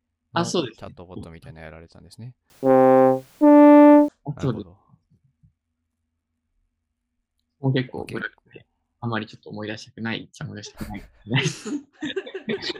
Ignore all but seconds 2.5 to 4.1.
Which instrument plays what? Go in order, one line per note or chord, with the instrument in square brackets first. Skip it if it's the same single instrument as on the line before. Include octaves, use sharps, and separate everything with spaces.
[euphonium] C3
D4